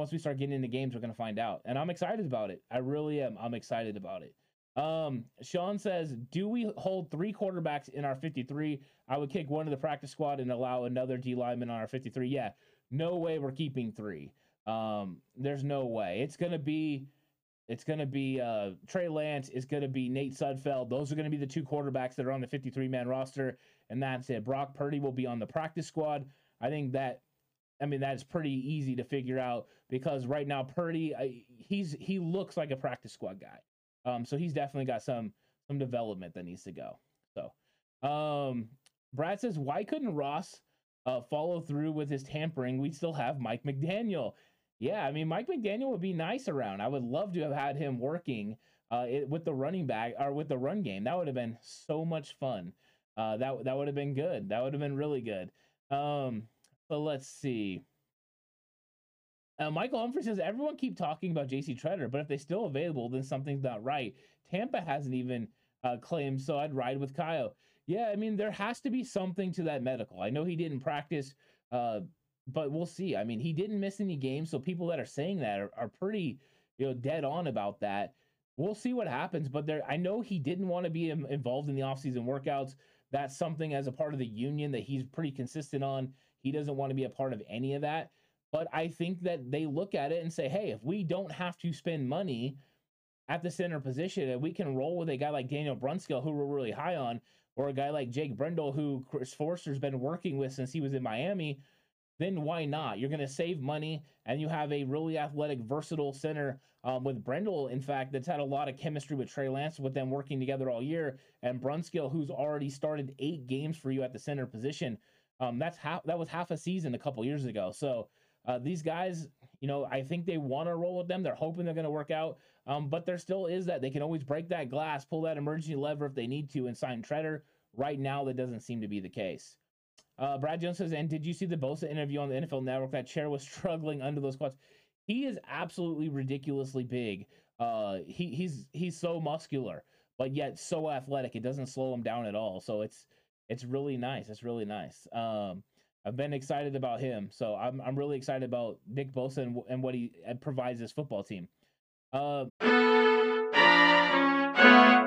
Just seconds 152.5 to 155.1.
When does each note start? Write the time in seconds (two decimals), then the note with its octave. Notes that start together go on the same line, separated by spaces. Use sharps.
152.62 B3 A4
153.55 F3 D4 D5 A#5 B5
154.10 C#4
154.57 A3 B3 F4 C#5 E5 F#5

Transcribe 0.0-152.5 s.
once we start getting into games, we're going to find out. And I'm excited about it. I really am. I'm excited about it. Um, Sean says, Do we hold three quarterbacks in our 53? I would kick one of the practice squad and allow another D lineman on our 53. Yeah, no way we're keeping three. Um, there's no way. It's gonna be it's gonna be uh Trey Lance, it's gonna be Nate Sudfeld. Those are gonna be the two quarterbacks that are on the 53 man roster, and that's it. Brock Purdy will be on the practice squad. I think that I mean that's pretty easy to figure out because right now Purdy I, he's he looks like a practice squad guy. Um, so he's definitely got some some development that needs to go. So um Brad says, why couldn't Ross uh, follow through with his tampering, we still have Mike McDaniel. Yeah, I mean, Mike McDaniel would be nice around. I would love to have had him working uh, it, with the running back or with the run game. That would have been so much fun. Uh, that that would have been good. That would have been really good. Um, but let's see. Uh, Michael Humphrey says everyone keep talking about J.C. Tretter, but if they're still available, then something's not right. Tampa hasn't even uh, claimed, so I'd ride with Kyle yeah, I mean, there has to be something to that medical. I know he didn't practice, uh, but we'll see. I mean, he didn't miss any games, so people that are saying that are, are pretty, you know, dead on about that. We'll see what happens, but there, I know he didn't want to be involved in the offseason workouts. That's something as a part of the union that he's pretty consistent on. He doesn't want to be a part of any of that. But I think that they look at it and say, hey, if we don't have to spend money at the center position and we can roll with a guy like Daniel Brunskill, who we're really high on, or a guy like Jake Brendel, who Chris Foerster's been working with since he was in Miami, then why not? You're going to save money, and you have a really athletic, versatile center um, with Brendel, in fact, that's had a lot of chemistry with Trey Lance, with them working together all year, and Brunskill, who's already started eight games for you at the center position. Um, that's half. That was half a season a couple years ago. So uh, these guys, you know, I think they want to roll with them. They're hoping they're going to work out. Um, but there still is that they can always break that glass, pull that emergency lever if they need to, and sign Tretter. Right now, that doesn't seem to be the case. Uh, Brad Jones says, and did you see the Bosa interview on the NFL Network? That chair was struggling under those squats. He is absolutely ridiculously big. Uh, he he's he's so muscular, but yet so athletic. It doesn't slow him down at all. So it's it's really nice. It's really nice. Um, I've been excited about him. So I'm I'm really excited about Nick Bosa and, and what he provides his football team. Uh,